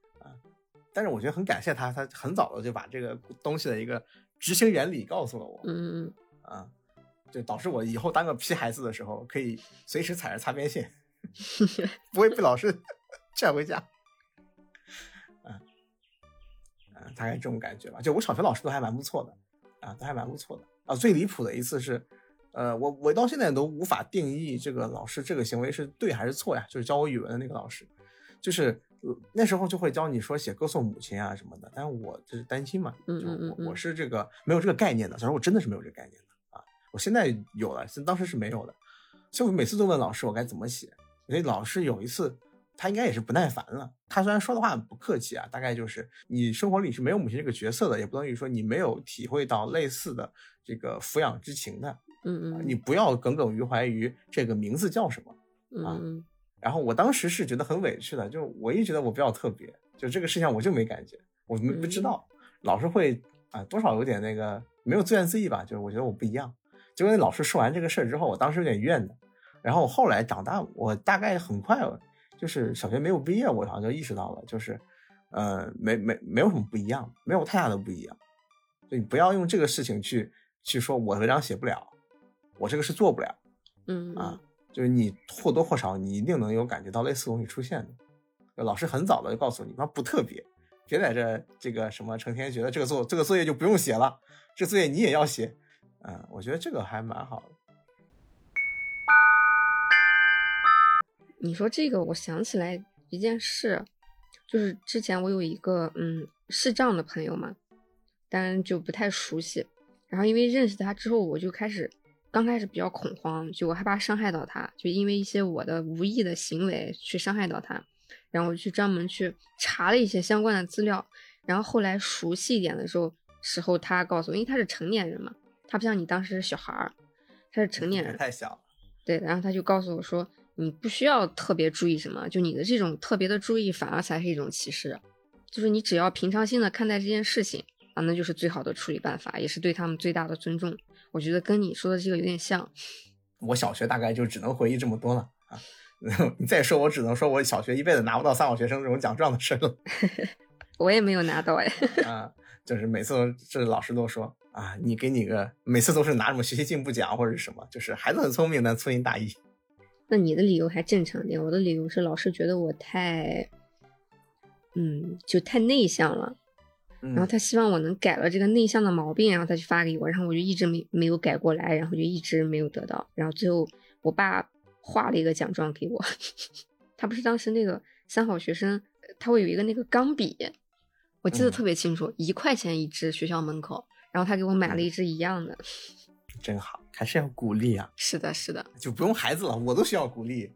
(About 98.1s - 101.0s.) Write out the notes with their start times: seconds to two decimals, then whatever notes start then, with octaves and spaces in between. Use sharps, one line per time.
98.56 C#7
99.08 A5 D#6 F#6 D7
99.91 G6 A6 C7 D7 F#7
100.64 D#6 E6 A6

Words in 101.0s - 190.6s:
你说这个，我想起来一件事，就是之前我有一个嗯视障的朋友嘛，当然就不太熟悉。然后因为认识他之后，我就开始刚开始比较恐慌，就我害怕伤害到他，就因为一些我的无意的行为去伤害到他。然后我去专门去查了一些相关的资料，然后后来熟悉一点的时候，时候他告诉我，因为他是成年人嘛，他不像你当时是小孩儿，他是成年人，太小了。对，然后他就告诉我说，你不需要特别注意什么，就你的这种特别的注意反而才是一种歧视，就是你只要平常心的看待这件事情啊，那就是最好的处理办法，也是对他们最大的尊重。我觉得跟你说的这个有点像。我小学大概就只能回忆这么多了啊。你再说，我只能说我小学一辈子拿不到三好学生这种奖状的事了。我也没有拿到哎。啊，就是每次都这老师都说啊，你给你个每次都是拿什么学习进步奖或者是什么，就是孩子很聪明，但粗心大意。那你的理由还正常点，我的理由是老师觉得我太，嗯，就太内向了。然后嗯，他希望我能改了这个内向的毛病，然后他就发给我，然后我就一直没没有改过来，然后就一直没有得到，然后最后我爸画了一个奖状给我，他不是当时那个三好学生，他会有一个那个钢笔，我记得嗯特别清楚，一块钱一支，学校门口，然后他给我买了一支一样的，真好，还是要鼓励啊，是的，是的，就不用孩子了，我都需要鼓励。